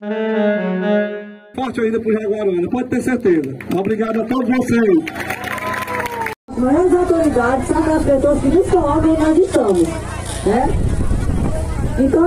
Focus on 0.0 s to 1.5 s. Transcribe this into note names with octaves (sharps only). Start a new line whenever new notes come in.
G#3
A3
A3
G#3
F#3
G#3